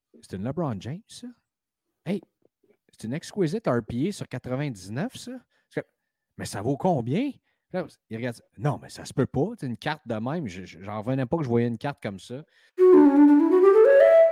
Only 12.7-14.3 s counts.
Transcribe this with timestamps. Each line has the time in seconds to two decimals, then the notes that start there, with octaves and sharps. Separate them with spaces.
12.79 F#4
12.93 D4
13.06 C#4
13.17 D4
13.28 D4
13.40 E4
13.51 F#4
13.62 G4
13.74 A4
13.85 C#5
14.00 E5